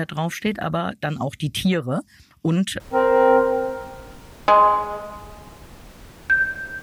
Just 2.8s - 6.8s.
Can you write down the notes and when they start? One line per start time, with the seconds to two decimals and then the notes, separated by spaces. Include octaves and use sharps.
2.93 C4 A#4
4.48 G#3
6.30 G6